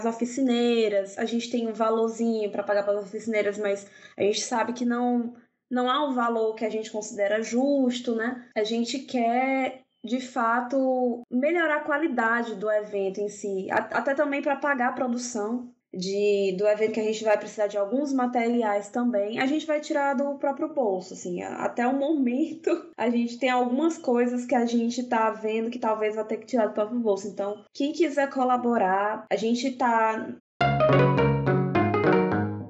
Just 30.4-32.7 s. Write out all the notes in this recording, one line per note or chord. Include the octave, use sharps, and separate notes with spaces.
C#2 F5
D#5
C#3 F#3 C#5
B4
C#2 A#4
C#3 F#3
G#2 F4
G#4
D#3 F#3
A#4
G#2